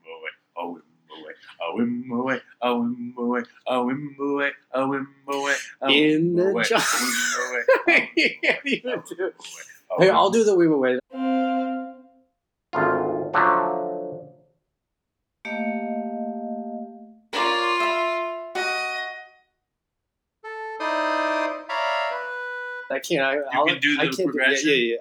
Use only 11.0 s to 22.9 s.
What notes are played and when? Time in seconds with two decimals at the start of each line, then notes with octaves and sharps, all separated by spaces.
11.13 C4 F5
12.73 G#1 D2 F4
13.34 D3 F3 F#3 A3
15.45 A3 A#3 G4 D#5 F5
17.33 F4 A#4 C#5 D5
17.80 E5 B5
18.55 F#4 D#5
20.44 A4
20.80 D#4 E4 C5 D5 C6 D#6
21.69 C#5 D5 E5 F5 A#5 B5
22.10 B4